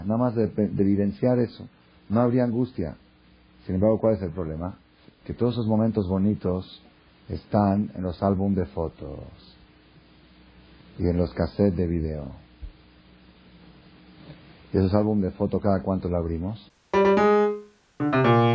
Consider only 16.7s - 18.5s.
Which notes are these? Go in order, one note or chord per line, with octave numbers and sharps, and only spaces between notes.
G3
G3
G#3
D3
C3
A#2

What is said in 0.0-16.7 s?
Nada más de, de evidenciar eso, no habría angustia. Sin embargo, ¿cuál es el problema? Que todos esos momentos bonitos están en los álbumes de fotos y en los cassettes de video. Y esos álbumes de fotos, ¿cada cuánto lo abrimos?